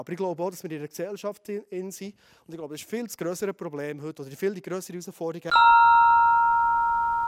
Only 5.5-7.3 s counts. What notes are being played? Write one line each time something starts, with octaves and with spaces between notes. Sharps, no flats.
A#5 E6 F6